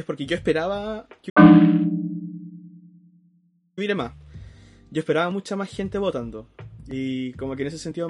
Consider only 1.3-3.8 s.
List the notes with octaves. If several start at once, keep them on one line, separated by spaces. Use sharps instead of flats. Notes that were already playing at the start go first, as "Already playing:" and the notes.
E3 F3 G#3 D4 D#4